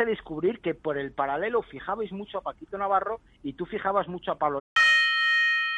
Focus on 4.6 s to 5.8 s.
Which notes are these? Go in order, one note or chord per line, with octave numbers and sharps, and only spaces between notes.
E6 A#6 D#7 G7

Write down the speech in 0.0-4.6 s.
descubrir que por el paralelo fijabais mucho a Paquito Navarro y tú fijabas mucho a Pablo